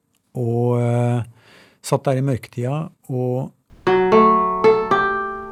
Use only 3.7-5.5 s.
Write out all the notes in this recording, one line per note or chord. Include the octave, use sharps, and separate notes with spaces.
F#3
A3
A4
G4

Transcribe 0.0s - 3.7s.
Og uh, satt der i mørketida, og